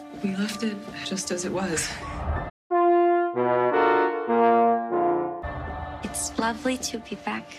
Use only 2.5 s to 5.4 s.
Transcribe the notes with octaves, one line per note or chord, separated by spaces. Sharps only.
F4
B2
D4 F4 F#4 A4 A#4
A#2 A#3
F2 G#2 D3 F4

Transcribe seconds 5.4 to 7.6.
It's lovely to be back.